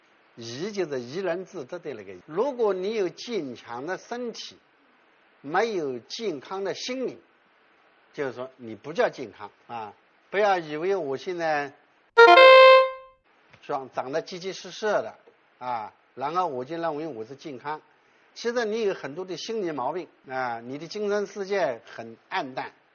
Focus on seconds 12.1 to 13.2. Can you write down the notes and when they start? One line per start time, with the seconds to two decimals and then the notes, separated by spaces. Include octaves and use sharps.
12.18 A#4
12.27 F4
12.36 C5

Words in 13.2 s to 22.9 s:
长长得结结实实的啊，然后我就认为我是健康。其实你有很多的心理毛病啊，你的精神世界很暗淡，